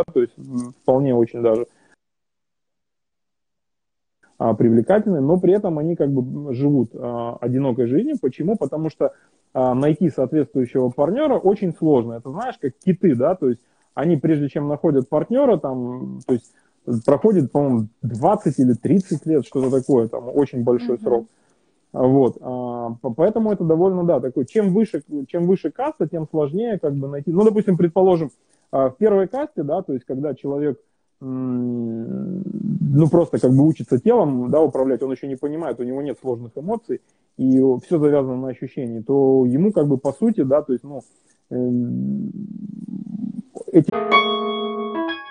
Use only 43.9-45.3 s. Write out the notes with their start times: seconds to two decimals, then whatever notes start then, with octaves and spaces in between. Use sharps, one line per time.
43.92 A3 A#3 G#4
44.12 C#6
44.95 E4
45.08 G#5 G#6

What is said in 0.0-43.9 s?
то есть вполне очень даже а, привлекательны, но при этом они как бы живут а, одинокой жизнью. Почему? Потому что а, найти соответствующего партнера очень сложно. Это знаешь, как киты, да, то есть они прежде чем находят партнера, там, то есть проходит, по-моему, 20 или 30 лет, что-то такое, там очень большой mm-hmm. срок. Вот, а, поэтому это довольно, да, такой, чем выше, чем выше каста, тем сложнее как бы найти, ну, допустим, предположим, а, в первой касте, да, то есть когда человек, ну, просто как бы учится телом, да, управлять, он еще не понимает, у него нет сложных эмоций, и все завязано на ощущении, то ему как бы по сути, да, то есть, ну, эм, эти